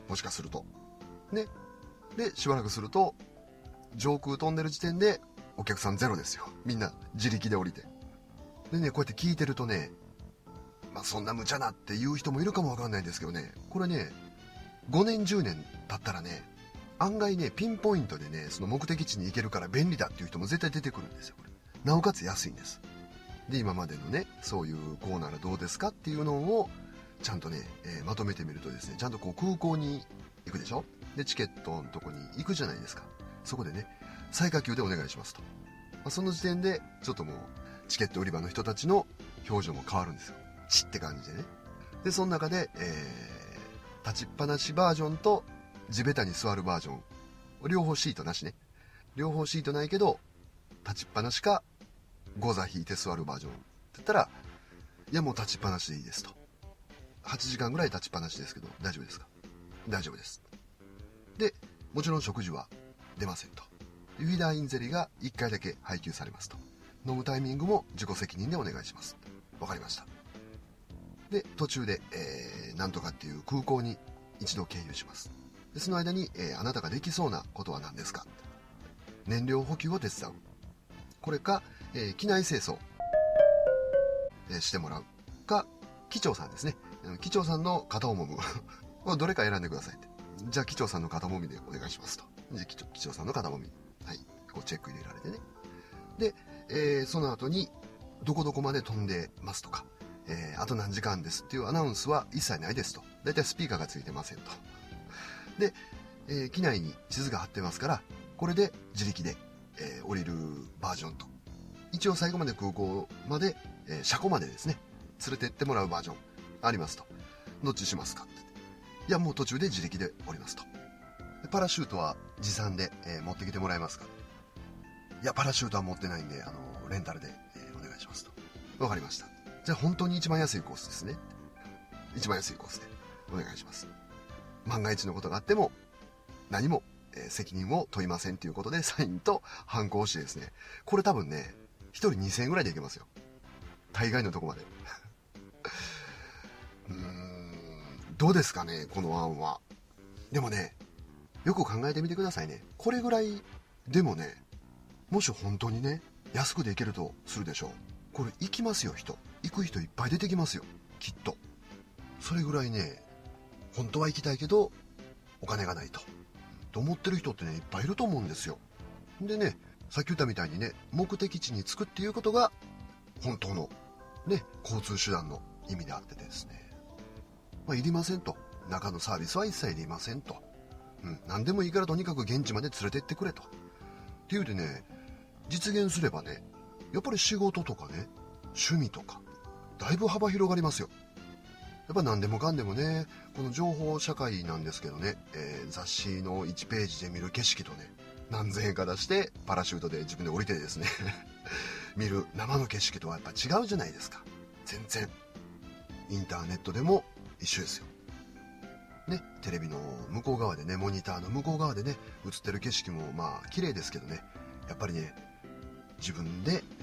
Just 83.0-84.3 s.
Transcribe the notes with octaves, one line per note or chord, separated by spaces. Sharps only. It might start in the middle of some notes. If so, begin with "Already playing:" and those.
Already playing: F5
D#5
D#5
D5
C5
C#5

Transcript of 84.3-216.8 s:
えー、してもらう。か機長さんですね。機長さんの肩をもむどれか選んでくださいって。じゃあ機長さんの肩もみでお願いしますと。で機長さんの肩もみはい。こうチェック入れられてねで、えー、その後にどこどこまで飛んでますとか、えー、あと何時間ですっていうアナウンスは一切ないですと。だいたいスピーカーがついてませんと。で、えー、機内に地図が貼ってますから、これで自力で、えー、降りるバージョンと。一応最後まで空港まで、えー、車庫までですね、連れてってもらうバージョンありますと。どっちしますかって。いや、もう途中で自力で降りますと。パラシュートは持参で、えー、持ってきてもらえますかいや、パラシュートは持ってないんで、あの、レンタルで、えー、お願いしますと。わかりました。じゃあ本当に一番安いコースですね。一番安いコースでお願いします。万が一のことがあっても、何も、えー、責任を問いませんということで、サインと反抗してですね。これ多分ね、一人2000円ぐらいでいけますよ。大概のとこまで。うーん、どうですかね、この案は。でもね、よく考えてみてくださいね。これぐらいでもね、もし本当にね、安くで行けるとするでしょう。これ行きますよ、人。行く人いっぱい出てきますよ。きっと。それぐらいね、本当は行きたいけど、お金がないと。と思ってる人ってね、いっぱいいると思うんですよ。でね、さっき言ったみたいにね、目的地に着くっていうことが、本当の、ね、交通手段の意味であってですね。まあ、いりませんと。中のサービスは一切いりませんと。うん、何でもいいからとにかく現地まで連れてってくれと。っていうでね、実現すればね、やっぱり仕事とかね、趣味とか、だいぶ幅広がりますよ。やっぱ何でもかんでもね、この情報社会なんですけどね、えー、雑誌の1ページで見る景色とね、何千円か出してパラシュートで自分で降りてですね見る生の景色とはやっぱ違うじゃないですか。全然。インターネットでも一緒ですよ。ね、テレビの向こう側でね、モニターの向こう側でね、映ってる景色もまあ綺麗ですけどね、やっぱりね、自分で